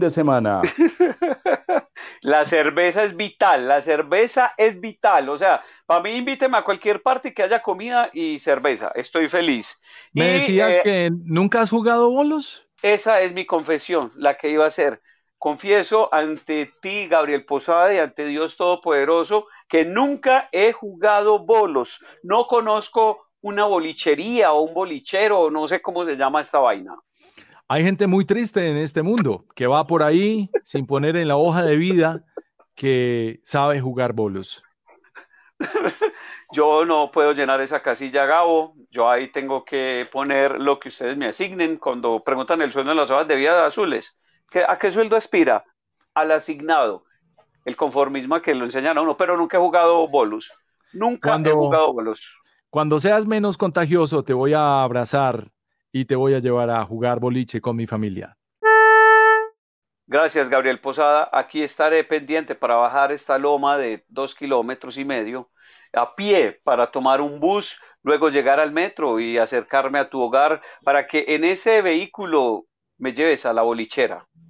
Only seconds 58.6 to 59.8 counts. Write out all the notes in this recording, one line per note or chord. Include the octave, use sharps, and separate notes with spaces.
A4